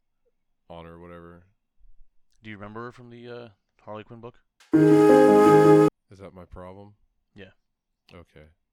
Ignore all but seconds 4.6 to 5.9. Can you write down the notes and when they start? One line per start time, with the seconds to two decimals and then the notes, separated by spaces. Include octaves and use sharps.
4.73 D#3 G#4
4.91 D#3
5.09 C4
5.28 G#3
5.46 D#3
5.64 D#3